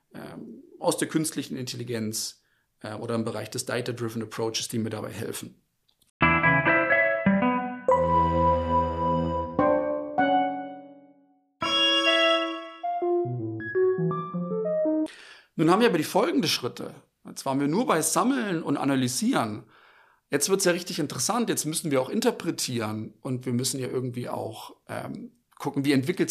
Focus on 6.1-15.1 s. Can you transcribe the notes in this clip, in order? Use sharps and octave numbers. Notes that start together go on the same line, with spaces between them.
E2 D4 E4
C#3 E3 E4
D4 E4 C5 D5 E5
C#5 E5
G3
B3
E2 C5 B5
D4 C5 G5 C#6
C#4 F#5
E4 C#5 G#6 F7
E5
F5
F4
B2
A2
G#6
F#4
E3
D6
F3
A4
D#5
D#4